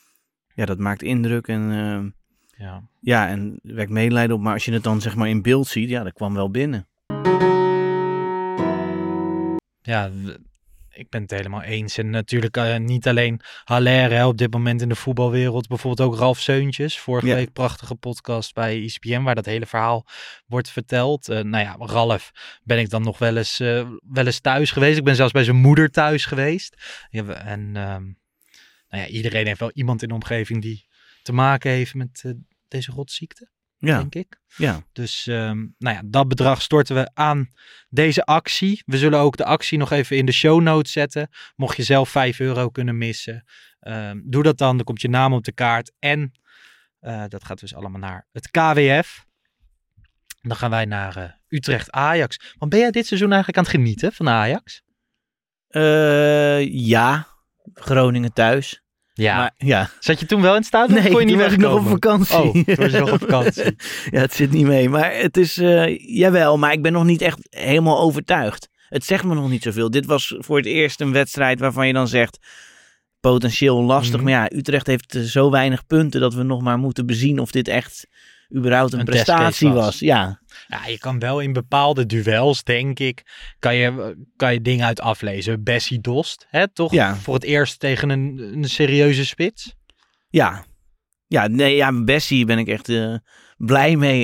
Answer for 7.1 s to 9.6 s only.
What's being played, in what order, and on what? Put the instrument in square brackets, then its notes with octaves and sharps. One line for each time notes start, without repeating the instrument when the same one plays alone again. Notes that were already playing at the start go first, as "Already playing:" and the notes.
Already playing: [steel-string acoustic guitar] C#3 G#3 D#4
[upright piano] F#3
F#3
[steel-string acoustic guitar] F#2 E3 B3 E4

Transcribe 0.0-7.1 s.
ja, dat maakt indruk en, eh, Ja, ja, en wekt medelijden op. Maar als je het dan zeg maar in beeld ziet, ja, dat kwam wel binnen.